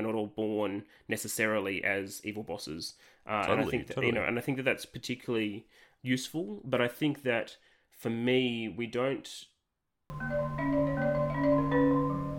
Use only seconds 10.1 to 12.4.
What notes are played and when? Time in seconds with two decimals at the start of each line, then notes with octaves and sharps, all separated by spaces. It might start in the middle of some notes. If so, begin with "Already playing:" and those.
Already playing: D3
10.20 A#3
10.30 D5
10.39 D3
10.58 C#4 E5
10.73 D5
10.78 D3
10.87 C#5
10.97 A#3 D5
11.15 D3 D5
11.30 E5
11.34 C#4
11.44 D5
11.52 D3
11.58 A#4
11.71 C#4 B4
11.91 D3
12.10 F#3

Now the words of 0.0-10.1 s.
not all born necessarily as evil bosses. Uh, and I think that, totally. you know, and I think that that's particularly useful. But I think that for me, we don't